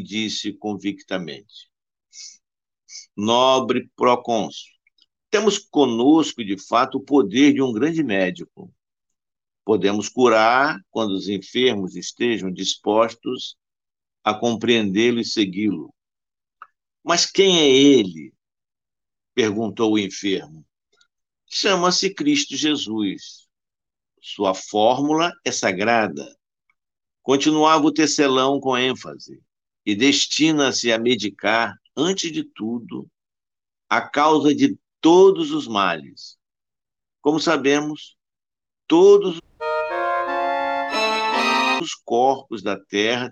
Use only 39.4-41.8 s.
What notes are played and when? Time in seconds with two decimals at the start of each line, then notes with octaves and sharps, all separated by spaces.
39.61 A#4 D#5
39.90 F4 C5 C#5
40.27 C#4 F5 A5
40.92 A3 A4 B5 E6
41.32 A#3 C4 G4 A#5 B5 D#6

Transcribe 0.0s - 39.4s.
disse convictamente: Nobre procônsul, temos conosco, de fato, o poder de um grande médico. Podemos curar quando os enfermos estejam dispostos a compreendê-lo e segui-lo. Mas quem é ele? perguntou o enfermo. Chama-se Cristo Jesus. Sua fórmula é sagrada. Continuava o tecelão com ênfase e destina-se a medicar, antes de tudo, a causa de todos os males. Como sabemos, todos